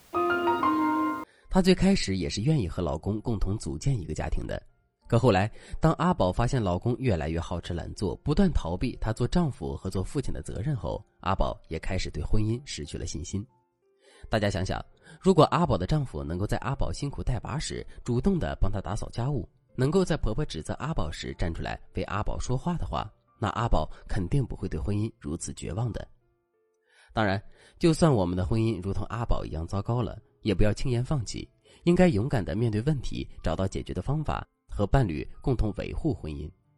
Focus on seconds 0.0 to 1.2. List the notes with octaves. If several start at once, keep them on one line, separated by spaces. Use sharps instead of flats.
F4 D#6
F6
A#5
D#4 C6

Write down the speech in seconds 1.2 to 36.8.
她最开始也是愿意和老公共同组建一个家庭的，可后来当阿宝发现老公越来越好吃懒做，不断逃避她做丈夫和做父亲的责任后，阿宝也开始对婚姻失去了信心。大家想想，如果阿宝的丈夫能够在阿宝辛苦带娃时主动的帮她打扫家务，能够在婆婆指责阿宝时站出来为阿宝说话的话，那阿宝肯定不会对婚姻如此绝望的。当然，就算我们的婚姻如同阿宝一样糟糕了，也不要轻言放弃，应该勇敢的面对问题，找到解决的方法，和伴侣共同维护婚姻。